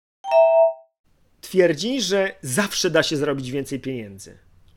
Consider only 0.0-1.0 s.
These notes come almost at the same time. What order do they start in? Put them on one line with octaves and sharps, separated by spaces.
G5 A#5 E5